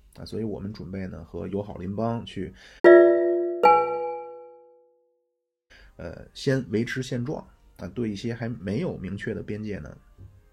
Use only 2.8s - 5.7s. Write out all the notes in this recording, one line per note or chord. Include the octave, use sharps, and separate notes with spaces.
F4 B4 D5 E5
B4 G#5